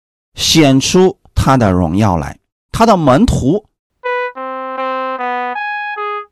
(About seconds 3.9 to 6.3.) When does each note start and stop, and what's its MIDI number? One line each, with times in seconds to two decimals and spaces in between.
4.05 4.27 71
4.36 4.75 60
4.78 5.19 60
5.19 5.53 59
5.56 5.93 80
5.97 6.19 68